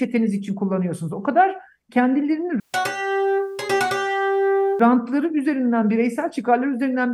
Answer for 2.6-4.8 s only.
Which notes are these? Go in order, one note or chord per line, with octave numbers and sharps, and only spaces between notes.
F#4
G4
G#4
G4
F#4
G4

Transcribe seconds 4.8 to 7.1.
rantları üzerinden, bireysel çıkarları üzerinden